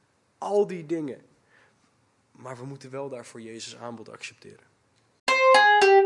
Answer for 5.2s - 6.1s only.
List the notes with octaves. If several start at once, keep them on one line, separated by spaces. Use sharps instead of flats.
C5
G#4
G4